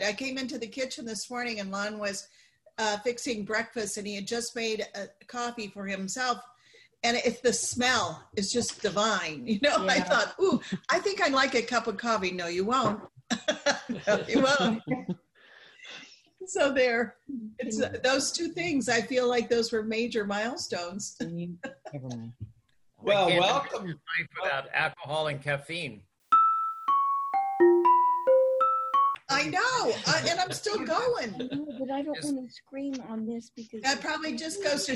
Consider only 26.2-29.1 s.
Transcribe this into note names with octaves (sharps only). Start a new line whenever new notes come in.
E6
C#6
G5
F4
B5
C5
E6
C#6